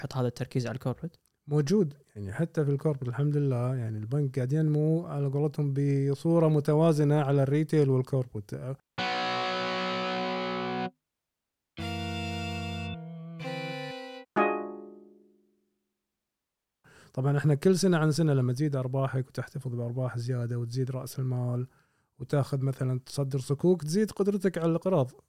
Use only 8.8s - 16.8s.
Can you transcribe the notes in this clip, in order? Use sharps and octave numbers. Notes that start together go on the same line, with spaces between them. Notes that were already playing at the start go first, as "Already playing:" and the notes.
F#3 B3
F#2 E3 A3 A#4 F5
D3 C4 B4
G#3 D4 F4 F#4 D#5 G#5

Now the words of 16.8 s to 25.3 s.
طبعا إحنا كل سنة عن سنة لما تزيد أرباحك وتحتفظ بأرباح زيادة وتزيد رأس المال وتاخذ مثلا تصدر صكوك تزيد قدرتك على الإقراض.